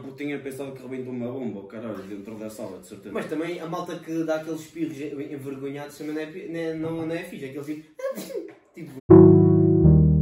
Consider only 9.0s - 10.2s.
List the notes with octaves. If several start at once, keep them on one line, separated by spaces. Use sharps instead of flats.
G#2 D#3 F#3 E4 F#4
D#2 D#3 G3